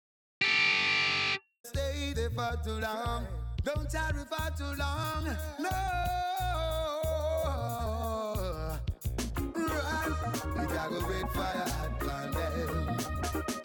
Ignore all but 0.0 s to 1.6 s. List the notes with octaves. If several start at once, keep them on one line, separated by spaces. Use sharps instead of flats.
G4 A4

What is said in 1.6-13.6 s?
stay there for too long. Don't tarry for too long. No. You got a red fire hot burn them.